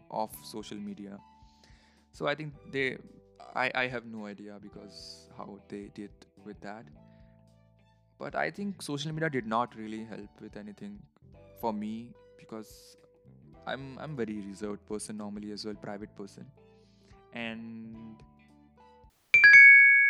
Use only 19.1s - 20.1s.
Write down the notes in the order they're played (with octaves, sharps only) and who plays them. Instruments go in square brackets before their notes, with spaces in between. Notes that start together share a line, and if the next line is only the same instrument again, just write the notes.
[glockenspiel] D7
G#6
C#7